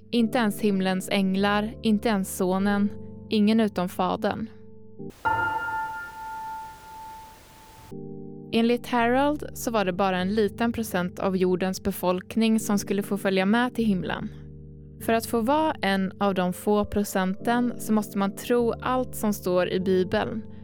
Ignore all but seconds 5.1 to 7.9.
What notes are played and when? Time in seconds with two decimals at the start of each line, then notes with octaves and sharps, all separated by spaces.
5.25 A5 F6